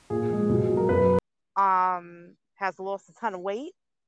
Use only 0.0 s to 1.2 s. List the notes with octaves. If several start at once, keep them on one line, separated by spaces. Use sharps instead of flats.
A#2 G#4
F3 G#3
B2
F#3
A#4
F#2 B4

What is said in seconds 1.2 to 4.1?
um, has lost a ton of weight.